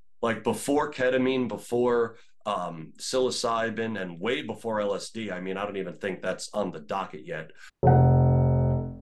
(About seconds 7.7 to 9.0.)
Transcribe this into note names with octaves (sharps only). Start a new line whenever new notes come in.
F1 F#5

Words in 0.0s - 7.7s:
Like before ketamine, before um, psilocybin, and way before LSD. I mean, I don't even think that's on the docket yet.